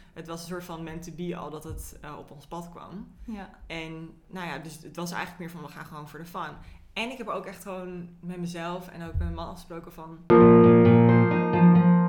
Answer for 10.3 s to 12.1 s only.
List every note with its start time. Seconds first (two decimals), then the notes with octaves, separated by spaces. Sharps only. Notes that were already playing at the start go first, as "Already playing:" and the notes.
Already playing: F3 A#3
10.40 A#2
10.64 A#2
10.85 A#2
11.09 C5
11.31 D#4
11.53 F3
11.75 F3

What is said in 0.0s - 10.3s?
Het was een soort van meant to be al dat het eh, op ons pad kwam. Ja. En nou ja, dus het was eigenlijk meer van we gaan gewoon voor de fun. En ik heb ook echt gewoon met mezelf en ook met mijn man afgesproken van